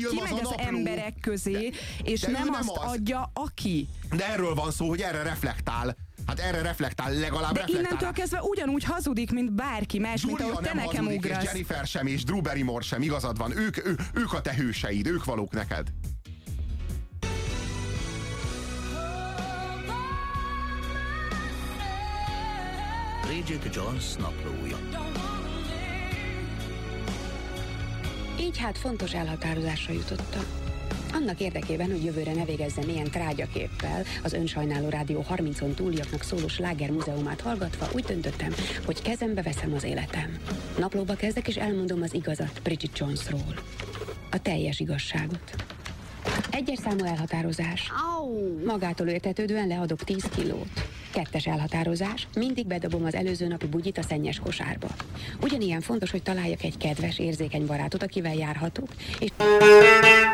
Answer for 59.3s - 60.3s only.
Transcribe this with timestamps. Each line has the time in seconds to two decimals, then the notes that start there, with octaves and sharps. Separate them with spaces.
59.40 G#3
59.61 G#3
59.81 A3
60.03 A3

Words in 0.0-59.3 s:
Kimegy az az, napló. emberek közé, és de nem nem azt az. adja, aki. De erről van szó, hogy erre reflektál. Hát erre reflektál, legalább De reflektál. innentől kezdve ugyanúgy hazudik, mint bárki más, mint Julia ahogy te nem nekem hazudik, és ugrasz. Jennifer sem, és Drew Barrymore sem, igazad van. Ők, ő, ők a te hőseid, ők valók neked. Bridget Jones naplója. Így hát fontos elhatározásra jutottam. Annak érdekében, hogy jövőre ne végezzem ilyen trágyaképpel, az önsajnáló rádió 30-on túliaknak szóló sláger múzeumát hallgatva, úgy döntöttem, hogy kezembe veszem az életem. Naplóba kezdek és elmondom az igazat Bridget Jonesról. A teljes igazságot. Egyes számú elhatározás. Magától értetődően leadok 10 kilót. Kettes elhatározás, mindig bedobom az előző napi bugyit a szennyes kosárba. Ugyanilyen fontos, hogy találjak egy kedves, érzékeny barátot, akivel járhatok, és